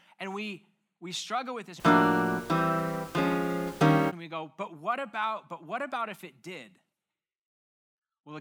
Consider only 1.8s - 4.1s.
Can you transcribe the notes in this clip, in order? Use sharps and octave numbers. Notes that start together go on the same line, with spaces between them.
A2 F3 A#3 D4 F#4
E3 G3 C4
F3 G#3 C#4
D#3 G3 A#3 C#4